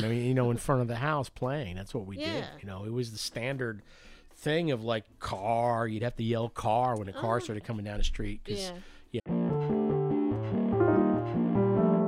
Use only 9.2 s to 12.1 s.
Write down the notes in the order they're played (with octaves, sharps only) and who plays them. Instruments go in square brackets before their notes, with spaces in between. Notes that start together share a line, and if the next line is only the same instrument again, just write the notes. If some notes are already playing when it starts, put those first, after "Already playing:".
[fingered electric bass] F3 A#3
[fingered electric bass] D3 [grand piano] A4
[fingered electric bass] A3 D4 [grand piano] G4
[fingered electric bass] D3 [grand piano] G4
[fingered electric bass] A3 D4
A2
G3 A#3
[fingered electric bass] A2 [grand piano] G4
[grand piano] F4
D#4
[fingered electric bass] G3 A#3 [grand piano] F4
[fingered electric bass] A#2
F3 A#3 D4
[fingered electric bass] A#2 [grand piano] G3
[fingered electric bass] F3 A#3 D4 [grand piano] A3